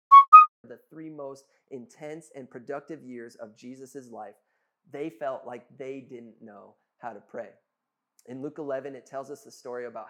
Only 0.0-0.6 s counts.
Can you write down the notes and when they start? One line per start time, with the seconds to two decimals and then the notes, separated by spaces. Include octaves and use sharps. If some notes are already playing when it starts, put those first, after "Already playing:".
0.11 C#6
0.32 D#6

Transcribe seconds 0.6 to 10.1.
the three most intense and productive years of Jesus' life, they felt like they didn't know how to pray. In Luke 11, it tells us the story about